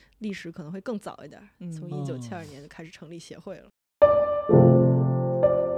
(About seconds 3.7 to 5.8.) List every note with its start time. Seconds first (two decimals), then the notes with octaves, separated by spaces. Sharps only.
4.02 D5
4.49 C3 F3 A3
5.43 D5